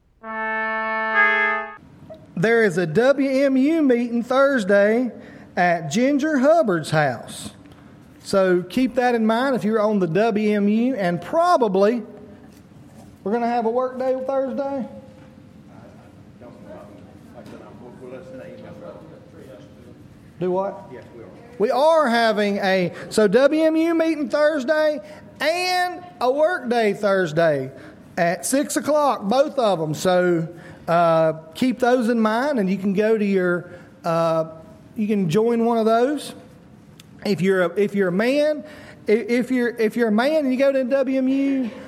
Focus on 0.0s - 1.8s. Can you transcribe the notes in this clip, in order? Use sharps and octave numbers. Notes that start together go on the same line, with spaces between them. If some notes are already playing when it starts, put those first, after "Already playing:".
A3
G#4